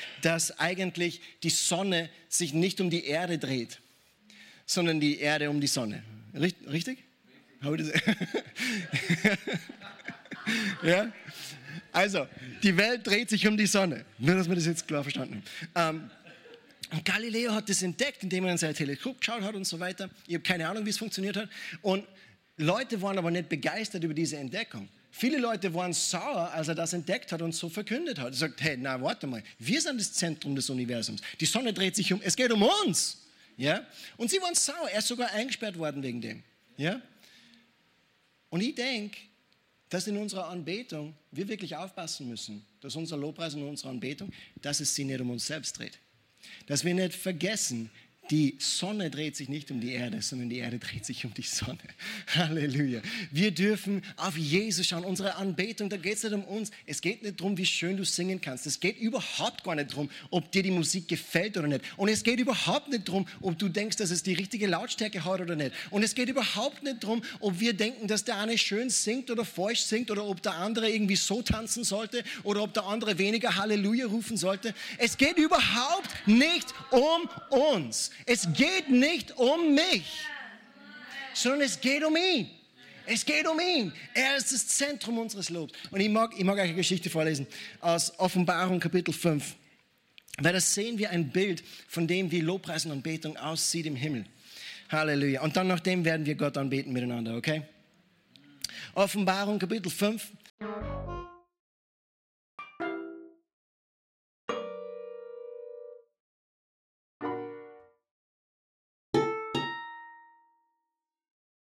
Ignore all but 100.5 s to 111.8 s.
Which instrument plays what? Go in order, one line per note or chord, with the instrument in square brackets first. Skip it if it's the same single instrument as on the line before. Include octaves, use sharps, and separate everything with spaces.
[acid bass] G#3 [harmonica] A3
[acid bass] G1 [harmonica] D4 C#5
[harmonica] F4
[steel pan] D6
E4 G4 F5
[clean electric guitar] A#4 B4 D5 [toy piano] D6
[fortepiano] D4 F#4 A#4 D5 F#5 B5
[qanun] A4
A#5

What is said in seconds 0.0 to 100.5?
dass eigentlich die Sonne sich nicht um die Erde dreht, sondern die Erde um die Sonne. Richtig? ja? Also, die Welt dreht sich um die Sonne. Nur, dass wir das jetzt klar verstanden haben. Ähm, Galileo hat das entdeckt, indem er in sein Teleskop geschaut hat und so weiter. Ich habe keine Ahnung, wie es funktioniert hat. Und Leute waren aber nicht begeistert über diese Entdeckung. Viele Leute waren sauer, als er das entdeckt hat und so verkündet hat. Er sagt, hey, na, warte mal, wir sind das Zentrum des Universums. Die Sonne dreht sich um, es geht um uns. Ja? Und sie waren sauer, er ist sogar eingesperrt worden wegen dem. Ja? Und ich denke, dass in unserer Anbetung wir wirklich aufpassen müssen, dass unser Lobpreis und unsere Anbetung, dass es sich nicht um uns selbst dreht. Dass wir nicht vergessen, die Sonne dreht sich nicht um die Erde, sondern die Erde dreht sich um die Sonne. Halleluja. Wir dürfen auf Jesus schauen. Unsere Anbetung, da geht es nicht um uns. Es geht nicht darum, wie schön du singen kannst. Es geht überhaupt gar nicht darum, ob dir die Musik gefällt oder nicht. Und es geht überhaupt nicht darum, ob du denkst, dass es die richtige Lautstärke hat oder nicht. Und es geht überhaupt nicht darum, ob wir denken, dass der eine schön singt oder falsch singt oder ob der andere irgendwie so tanzen sollte oder ob der andere weniger Halleluja rufen sollte. Es geht überhaupt nicht um uns. Es geht nicht um mich, sondern es geht um ihn. Es geht um ihn. Er ist das Zentrum unseres Lobs. Und ich mag, ich mag euch eine Geschichte vorlesen aus Offenbarung Kapitel 5. Weil das sehen wir ein Bild von dem, wie Lobpreis und Anbetung aussieht im Himmel. Halleluja. Und dann nach dem werden wir Gott anbeten miteinander, okay? Offenbarung Kapitel 5.